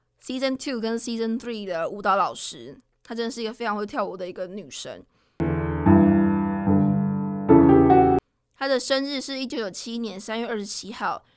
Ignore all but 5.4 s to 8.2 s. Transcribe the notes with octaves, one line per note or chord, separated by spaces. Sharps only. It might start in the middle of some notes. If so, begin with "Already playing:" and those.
Already playing: E2 D3
G2 E3
G2 D3
E2 C#3 E3 A4
G4
F#4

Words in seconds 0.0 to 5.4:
Season Two 跟 Season Three 的舞蹈老师，她真的是一个非常会跳舞的一个女神。